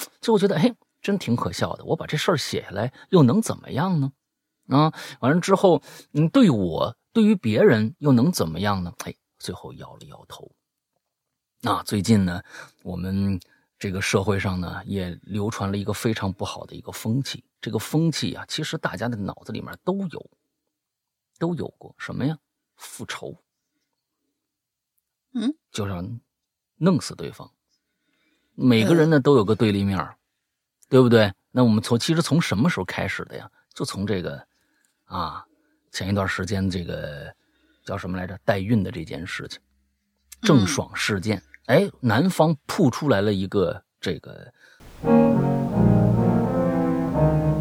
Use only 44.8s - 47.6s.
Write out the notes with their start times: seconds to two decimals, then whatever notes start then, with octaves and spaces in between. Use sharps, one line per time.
45.03 D#3 A#3 C#4
45.35 C#3 F#3 A#3
45.71 A#1 G2 D#3 F3 G#3
46.14 D#3 F3 F#3 A3 A#3
46.49 E3 C4
47.12 C#2 D3 D#3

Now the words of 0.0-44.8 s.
就我觉得哎。真挺可笑的，我把这事儿写下来又能怎么样呢？啊，完了之后，嗯，对我对于别人又能怎么样呢？哎，最后摇了摇头。啊，最近呢，我们这个社会上呢，也流传了一个非常不好的一个风气。这个风气啊，其实大家的脑子里面都有，都有过什么呀？复仇。嗯，就是弄死对方。每个人呢都有个对立面。对不对？那我们从其实从什么时候开始的呀？就从这个，啊，前一段时间这个叫什么来着？代孕的这件事情，郑爽事件。哎，男方曝出来了一个这个